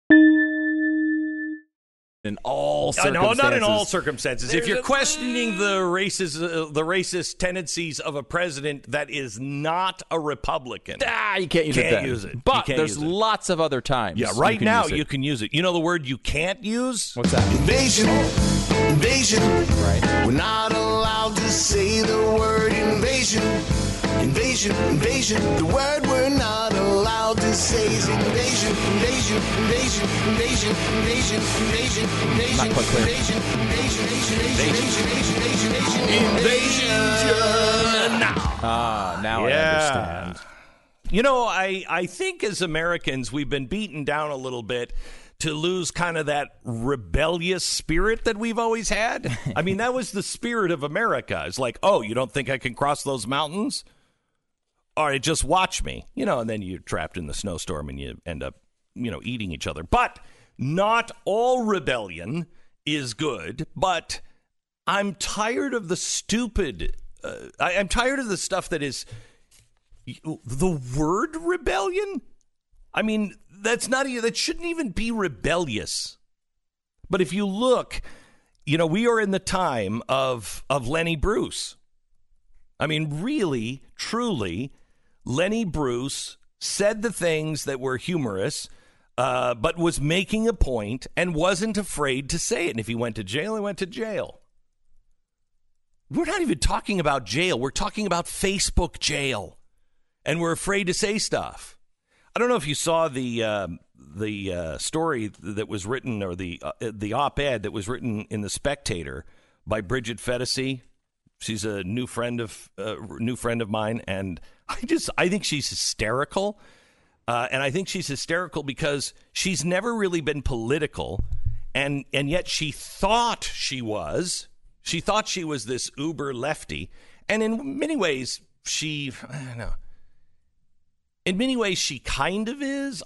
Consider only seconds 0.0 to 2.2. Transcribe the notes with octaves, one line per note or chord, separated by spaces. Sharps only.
D#4 A6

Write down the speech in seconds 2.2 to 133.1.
in all circumstances. no, not in all circumstances. if you're a- questioning the racist, uh, the racist tendencies of a president that is not a Republican, Ah, you can't use it. Can't then. use it. But there's it. lots of other times. yeah, right can now you can use it. You know the word you can't use? What's that? Invasion, invasion. Right. We're not allowed to say the word invasion. Invasion, invasion. The word we're not allowed to say is invasion, invasion, invasion, invasion, invasion, invasion, invasion, Not quite clear. invasion, invasion, invasion, invasion, invasion, invasion, invasion. Ah, now I understand. You know, I, I think as Americans, we've been beaten down a little bit to lose kind of that rebellious spirit that we've always had. I mean, that was the spirit of America. It's like, oh, you don't think I can cross those mountains? All right, just watch me. You know, and then you're trapped in the snowstorm and you end up, you know, eating each other. But not all rebellion is good, but I'm tired of the stupid. Uh, I, I'm tired of the stuff that is the word rebellion. I mean, that's not that shouldn't even be rebellious. But if you look, you know, we are in the time of of Lenny Bruce. I mean, really, truly, Lenny Bruce said the things that were humorous, uh, but was making a point and wasn't afraid to say it. And if he went to jail, he went to jail. We're not even talking about jail. We're talking about Facebook jail, and we're afraid to say stuff. I don't know if you saw the uh, the uh, story that was written or the uh, the op-ed that was written in the Spectator by Bridget Phetasy. She's a new friend of uh, new friend of mine, and I just I think she's hysterical, uh, and I think she's hysterical because she's never really been political, and and yet she thought she was. She thought she was this uber lefty, and in many ways she I don't know. In many ways she kind of is.